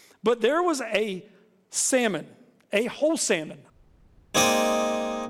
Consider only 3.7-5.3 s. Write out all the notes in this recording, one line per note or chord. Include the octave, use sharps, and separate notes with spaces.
G#3 A#3 C4 D#4 D5 D#5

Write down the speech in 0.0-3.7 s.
But there was a salmon, a whole salmon.